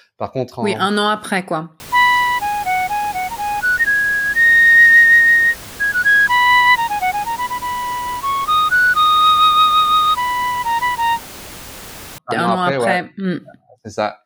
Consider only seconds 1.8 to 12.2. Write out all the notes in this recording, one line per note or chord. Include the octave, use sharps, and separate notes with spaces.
B5
G#5
F#5
G#5
F#5
A#5
G#5
F#6
A#6
G#6
A#6
G#6
F#6
G#6
B5
A#5
G#5
F#5
G#5
A#5
B5
B5
B5
C#6
D#6
F#6
D#6
B5
A#5
B5
A#5